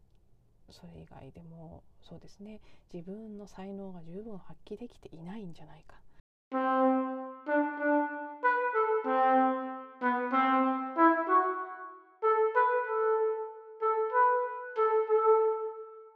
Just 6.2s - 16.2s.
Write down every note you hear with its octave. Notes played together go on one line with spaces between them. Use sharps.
C4
D4
D4
B4
A4
C4
B3
C4
E4
F#4
A4
B4
A4
A4
B4
A4
A4